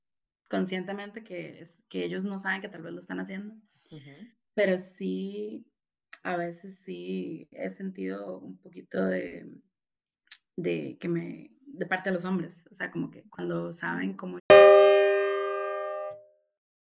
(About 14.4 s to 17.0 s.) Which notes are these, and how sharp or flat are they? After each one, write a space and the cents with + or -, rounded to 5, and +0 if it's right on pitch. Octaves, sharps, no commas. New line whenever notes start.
G4 +15 C5 +15 D#5 -40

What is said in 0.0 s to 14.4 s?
conscientemente que, es, que ellos no saben que tal vez lo están haciendo, pero sí, a veces sí he sentido un poquito de, de que me de parte de los hombres, o sea, como que cuando saben cómo